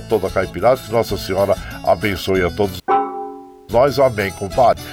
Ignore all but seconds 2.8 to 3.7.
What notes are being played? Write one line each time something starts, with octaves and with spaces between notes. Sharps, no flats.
C#4 F#4 G#4 G5 B5 E6